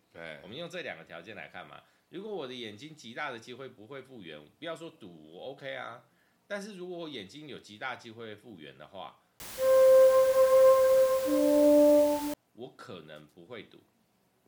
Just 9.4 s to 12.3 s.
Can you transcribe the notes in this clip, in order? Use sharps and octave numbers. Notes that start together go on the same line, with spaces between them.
C5
D4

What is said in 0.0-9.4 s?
对，我们用这两个条件来看嘛。如果我的眼睛极大的机会不会复原，不要说赌，我 OK 啊。但是如果我眼睛有极大机会复原的话，